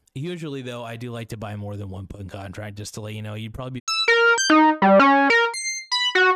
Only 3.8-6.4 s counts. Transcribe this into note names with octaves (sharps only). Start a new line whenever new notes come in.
E6
A#4
G6
D#4
G3
C#4
A#4
C7
B5
F#4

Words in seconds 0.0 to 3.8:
usually though, I do like to buy more than one put contract just to let you know, you'd probably